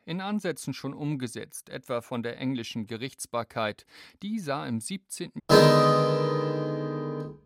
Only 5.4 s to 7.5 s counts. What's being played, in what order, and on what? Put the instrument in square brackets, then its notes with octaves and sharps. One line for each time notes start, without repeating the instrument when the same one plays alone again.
[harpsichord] D3 D#3 G#3 B3 D#4